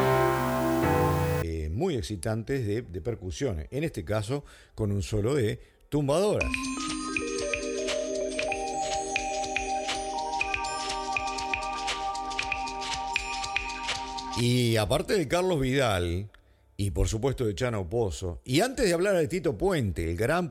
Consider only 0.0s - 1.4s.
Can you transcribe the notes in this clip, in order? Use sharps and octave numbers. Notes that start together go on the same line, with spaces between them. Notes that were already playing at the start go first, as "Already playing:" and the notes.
Already playing: C2 C3 G3 G4
F4
B3
F4
E4
F4
G1 F2 D3 B4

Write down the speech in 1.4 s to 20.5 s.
muy excitantes de, de percusiones, en este caso con un solo de tumbadoras. Y aparte de Carlos Vidal, y por supuesto de Chano Pozo, y antes de hablar de Tito Puente, el gran